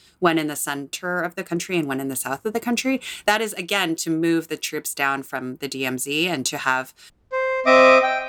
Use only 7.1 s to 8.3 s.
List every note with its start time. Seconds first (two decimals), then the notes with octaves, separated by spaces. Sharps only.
7.32 C5
7.66 C4 D#5 E5 D6 D#6
8.03 G5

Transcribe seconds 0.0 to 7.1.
One in the center of the country and one in the south of the country. That is, again, to move the troops down from the DMZ and to have